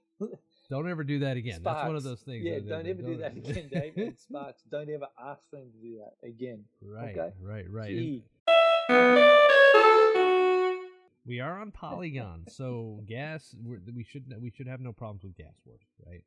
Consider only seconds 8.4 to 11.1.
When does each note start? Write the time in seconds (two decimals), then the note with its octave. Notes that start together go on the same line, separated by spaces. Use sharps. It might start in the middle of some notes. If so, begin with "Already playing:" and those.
8.48 E5
8.89 B3
9.16 D5
9.49 C#5
9.74 A4
10.15 F#4